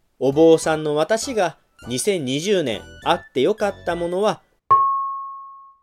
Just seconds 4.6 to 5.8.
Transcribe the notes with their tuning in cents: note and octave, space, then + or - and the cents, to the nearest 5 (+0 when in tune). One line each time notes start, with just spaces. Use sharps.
C#6 -25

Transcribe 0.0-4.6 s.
お坊さんの私が 2020年あってよかったものは